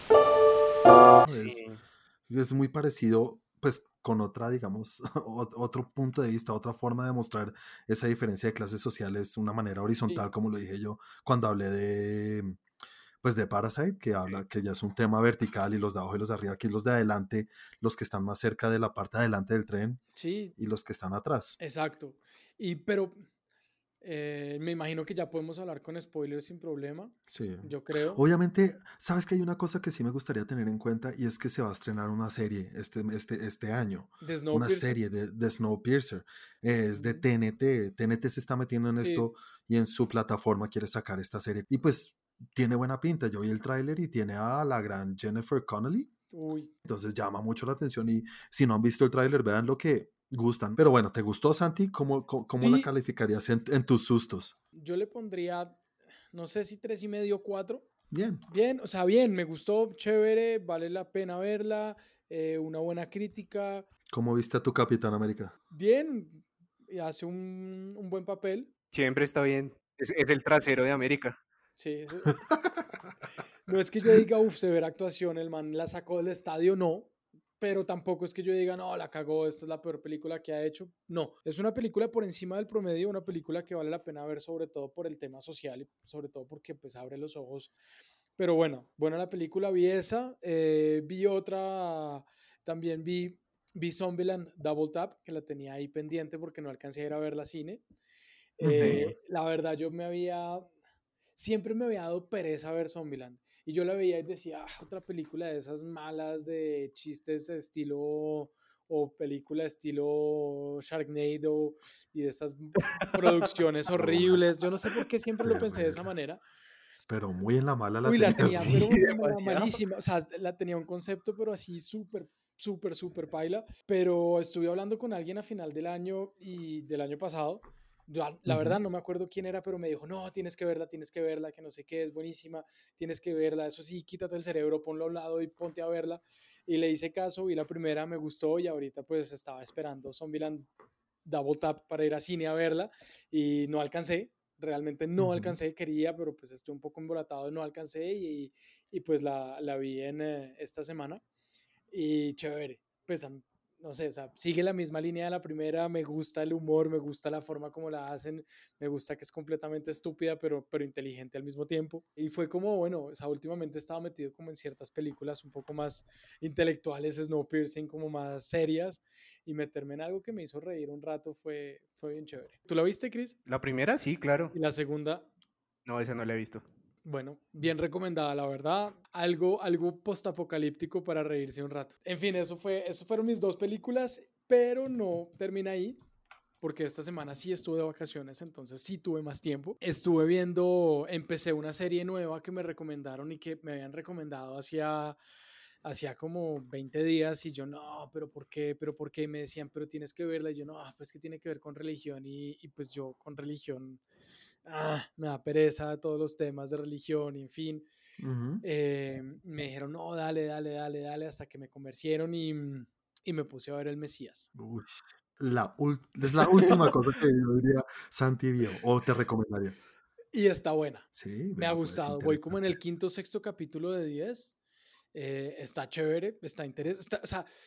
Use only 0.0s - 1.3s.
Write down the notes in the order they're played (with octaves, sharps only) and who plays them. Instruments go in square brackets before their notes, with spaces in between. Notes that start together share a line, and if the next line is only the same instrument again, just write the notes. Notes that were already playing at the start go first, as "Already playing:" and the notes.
[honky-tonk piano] A4 D5
[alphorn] B2 [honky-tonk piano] F4 C#5 D6